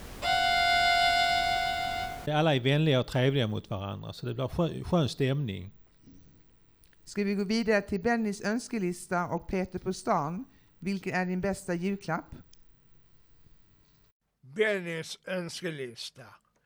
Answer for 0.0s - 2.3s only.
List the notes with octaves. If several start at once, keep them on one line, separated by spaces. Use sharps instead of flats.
F5 F#5